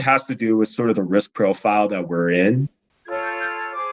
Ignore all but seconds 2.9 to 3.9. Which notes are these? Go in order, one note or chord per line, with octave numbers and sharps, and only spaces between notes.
F4 A4 C#5 G#6
G6
G6
G#6
G#4 C5 D6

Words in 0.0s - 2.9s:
has to do with sort of the risk profile that we're in.